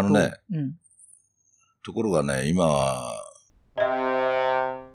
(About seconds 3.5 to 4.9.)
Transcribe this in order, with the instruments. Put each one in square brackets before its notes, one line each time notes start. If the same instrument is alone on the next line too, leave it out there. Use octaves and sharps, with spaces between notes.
[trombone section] C3 [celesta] D#5 E5